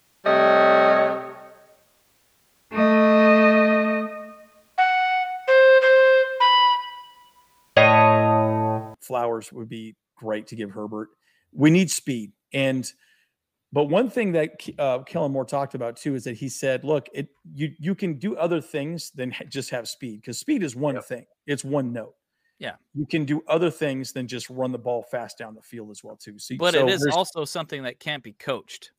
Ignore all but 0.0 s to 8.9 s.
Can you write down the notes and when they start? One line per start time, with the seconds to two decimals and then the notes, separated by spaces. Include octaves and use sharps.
0.25 C3 G3 A3 C#5 D#5
2.72 A3 D#5
4.78 F#5
5.48 C5
5.82 C5
6.40 B5
7.77 A2 C#5 D#5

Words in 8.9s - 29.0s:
Flowers would be great to give Herbert. We need speed. And but one thing that uh, Kellen Moore talked about too is that he said, "Look, it you you can do other things than just have speed because speed is one yep. thing. It's one note. Yeah. You can do other things than just run the ball fast down the field as well too. So, but so it is also something that can't be coached.